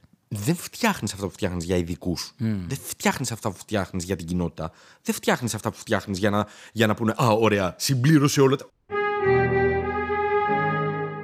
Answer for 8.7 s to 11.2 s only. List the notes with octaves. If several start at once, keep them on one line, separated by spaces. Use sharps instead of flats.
G#4
E2 B2 G3 G4
G4
G#4
G#2 D#3 G#3 C#4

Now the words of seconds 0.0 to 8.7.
Δεν φτιάχνεις αυτά που φτιάχνεις για ειδικούς. Δεν φτιάχνεις αυτά που φτιάχνεις για την κοινότητα. Δεν φτιάχνεις αυτά που φτιάχνεις για να, για να πούνε Α, ωραία, συμπλήρωσε όλα τα.